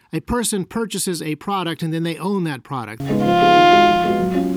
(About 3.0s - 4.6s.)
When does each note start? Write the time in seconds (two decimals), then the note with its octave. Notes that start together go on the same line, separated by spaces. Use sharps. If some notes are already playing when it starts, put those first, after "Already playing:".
Already playing: C#3
3.09 G#3 B3 D#4
3.25 F3 F4
3.41 B3 D#4 G#4
3.56 D#3
3.72 G#3 D#4 F#4
3.88 F3
4.04 G#3 B3 F#4
4.19 F#3
4.34 C#4 F4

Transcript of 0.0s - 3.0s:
a person purchases a product and then they own that product.